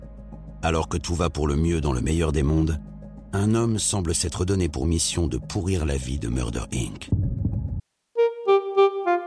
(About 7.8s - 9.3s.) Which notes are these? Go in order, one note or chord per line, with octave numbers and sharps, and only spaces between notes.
A#4
G4
G4
F4